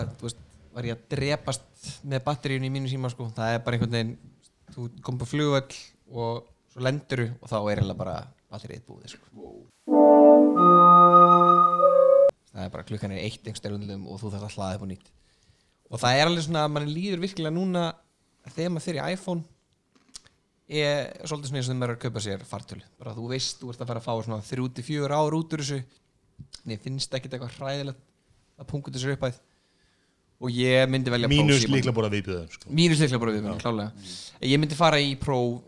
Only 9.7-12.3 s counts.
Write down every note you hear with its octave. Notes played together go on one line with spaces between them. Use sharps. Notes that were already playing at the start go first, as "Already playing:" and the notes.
A3 B3 D4
F3 D#6
C5 C#5